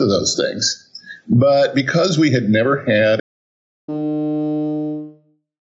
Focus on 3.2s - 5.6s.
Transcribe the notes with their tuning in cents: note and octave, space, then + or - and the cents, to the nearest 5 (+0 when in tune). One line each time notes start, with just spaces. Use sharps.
D#3 -45